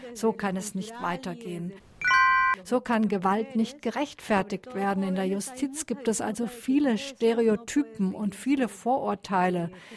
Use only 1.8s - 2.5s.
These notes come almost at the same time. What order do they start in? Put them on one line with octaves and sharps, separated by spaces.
D7 F#6 B6 C6 G6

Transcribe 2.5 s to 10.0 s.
So kann Gewalt nicht gerechtfertigt werden. In der Justiz gibt es also viele Stereotypen und viele Vorurteile.